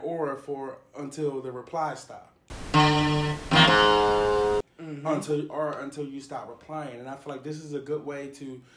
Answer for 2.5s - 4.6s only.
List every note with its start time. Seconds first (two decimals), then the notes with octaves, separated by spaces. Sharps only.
2.74 D3
3.51 E2 D#3 A#3
3.67 G#2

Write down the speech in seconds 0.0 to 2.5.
aura for until the replies stop,